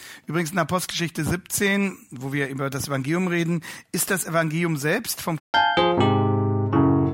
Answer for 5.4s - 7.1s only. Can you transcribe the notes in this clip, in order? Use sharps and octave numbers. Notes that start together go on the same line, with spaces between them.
F5 G#5 A5 G6
F3 G#4 C5
G#2 C3 G#3 G4
F#2 A2 C#3